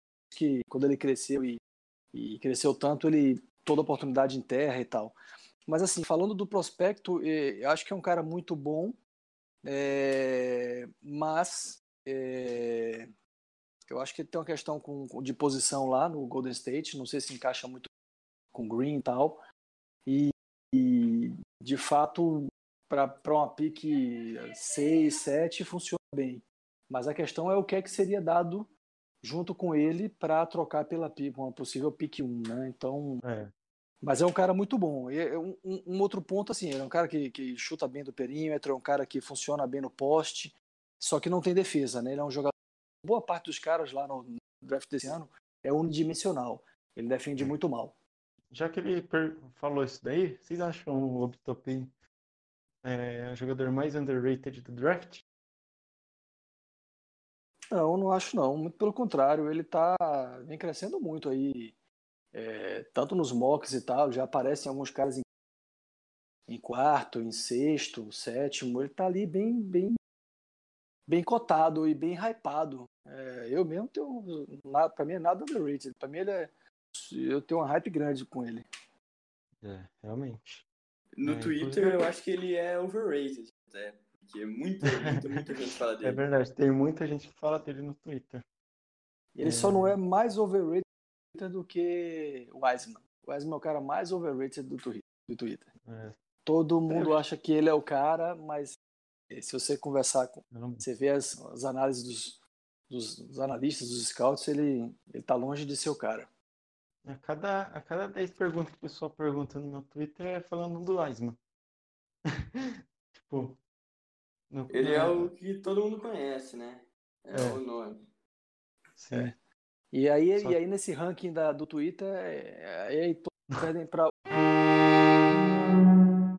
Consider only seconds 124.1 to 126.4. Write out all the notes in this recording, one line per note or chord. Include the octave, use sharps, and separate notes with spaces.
D#3 G4
F#3